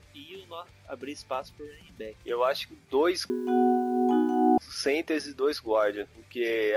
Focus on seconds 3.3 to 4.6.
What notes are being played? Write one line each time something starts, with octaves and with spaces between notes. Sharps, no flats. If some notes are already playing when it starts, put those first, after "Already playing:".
Already playing: B3 F#4 G#4
B3 F#4 F#5
B3 D#4 F#4 G#5
F#5